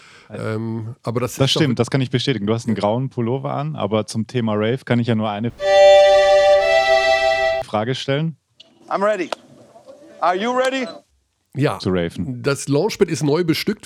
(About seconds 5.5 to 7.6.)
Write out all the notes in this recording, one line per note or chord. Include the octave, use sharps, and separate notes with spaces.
G4 D5
G4 E5